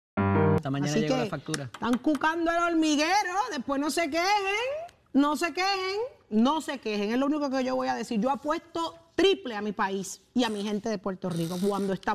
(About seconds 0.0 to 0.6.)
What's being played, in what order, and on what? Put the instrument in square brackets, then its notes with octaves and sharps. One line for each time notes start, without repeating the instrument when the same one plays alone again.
[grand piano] G2
D#3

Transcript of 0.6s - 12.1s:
Esta mañana Así llegó que la factura. Están cucando el hormiguero, después no se quejen. no se quejen, no se quejen, es lo único que yo voy a decir. Yo apuesto triple a mi país y a mi gente de Puerto Rico cuando está